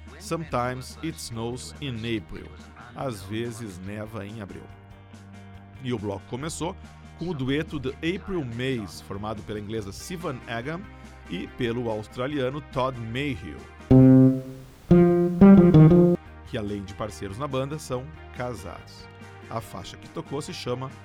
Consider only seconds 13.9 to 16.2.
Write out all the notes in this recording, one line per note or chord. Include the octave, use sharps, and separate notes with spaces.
C3
F3
G3
F3
D#3
F3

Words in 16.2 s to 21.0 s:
que além de parceiros na banda, são casados. A faixa que tocou se chama